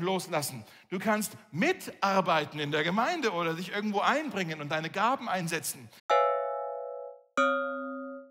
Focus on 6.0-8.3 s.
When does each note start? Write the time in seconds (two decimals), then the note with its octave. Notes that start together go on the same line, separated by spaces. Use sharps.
6.10 B4 C#5 E5 F5 G#5 E6
7.37 C4 C#5 D#6 F6